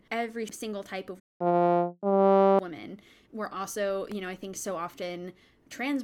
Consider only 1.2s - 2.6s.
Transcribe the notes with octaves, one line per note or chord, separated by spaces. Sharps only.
F3
G3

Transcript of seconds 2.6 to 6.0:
women. We're also, you know, I think so often trans